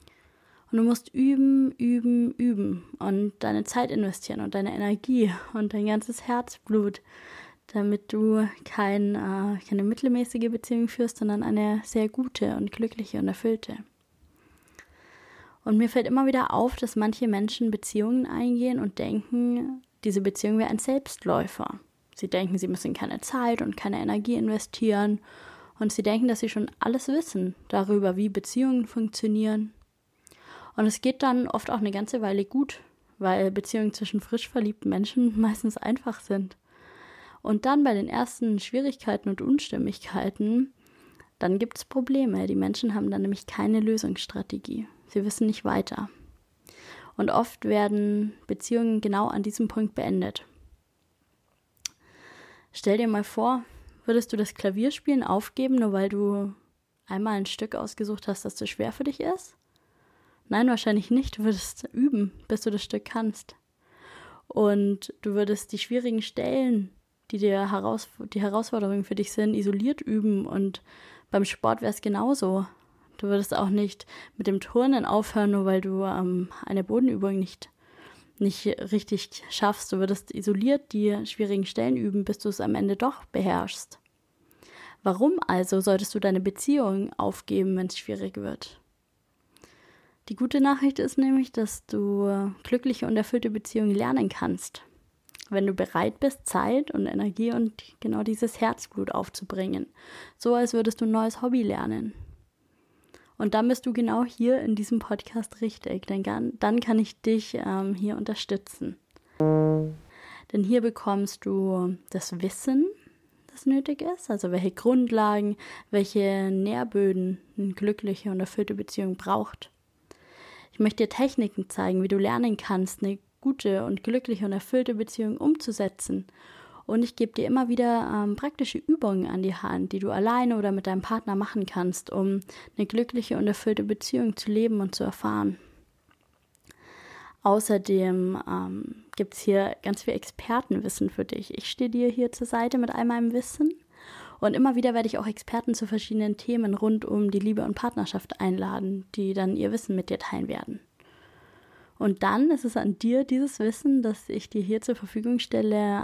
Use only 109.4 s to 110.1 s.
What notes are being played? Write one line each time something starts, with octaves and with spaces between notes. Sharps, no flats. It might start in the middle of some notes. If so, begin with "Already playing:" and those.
Already playing: D#3